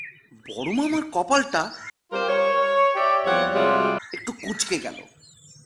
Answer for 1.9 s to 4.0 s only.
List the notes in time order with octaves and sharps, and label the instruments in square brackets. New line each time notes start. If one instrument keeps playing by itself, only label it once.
[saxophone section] G3 F4 G4 A#4 C5
C#5
G4 D5 E5
E2 F3 G3 C4 C#5 F#5
C3 G3 G#3 F4 F#4